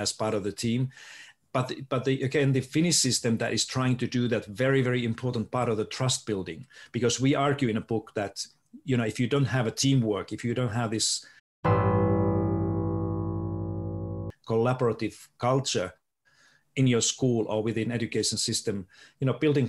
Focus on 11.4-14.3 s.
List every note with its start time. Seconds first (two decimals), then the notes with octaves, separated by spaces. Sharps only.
11.64 A1 G2 B4 C6 E6